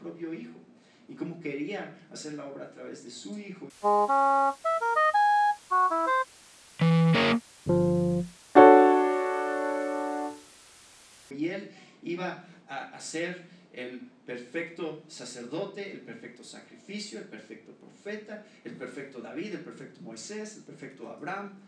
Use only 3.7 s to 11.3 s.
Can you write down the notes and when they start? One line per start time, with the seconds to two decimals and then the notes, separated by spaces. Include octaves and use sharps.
3.83 G#3
4.08 C#4
4.65 E5
4.81 A#4
4.96 D#5
5.14 G#5
5.71 F#4
5.91 E4
6.07 C5
6.81 E3
7.15 A#3 G#4 A#4 C#5
7.66 G1 F3
8.55 D4 F#4 A4 C#5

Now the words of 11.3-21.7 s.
Y Él iba a ser el perfecto sacerdote, el perfecto sacrificio, el perfecto profeta, el perfecto David, el perfecto Moisés, el perfecto Abraham.